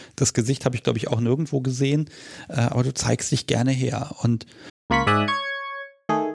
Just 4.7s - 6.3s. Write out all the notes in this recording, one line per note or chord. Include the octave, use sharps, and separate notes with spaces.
C#2 A#3 F4 B5 C#6 B6
G#2 D5 E5 G#5 D#6 F#6
C#5 G#6 C#7
D#3 A3 G#4